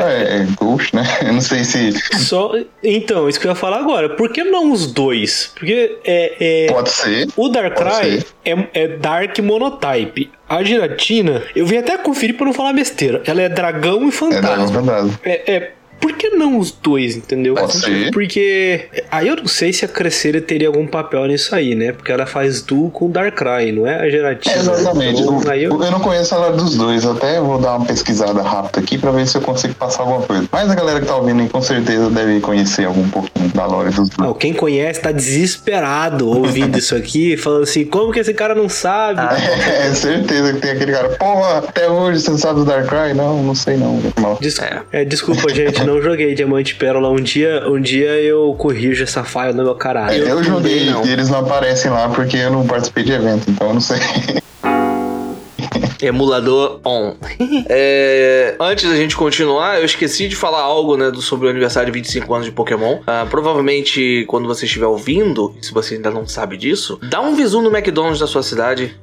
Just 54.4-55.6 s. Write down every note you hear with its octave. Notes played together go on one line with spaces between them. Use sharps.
G2 B3 F#4 G#4 F5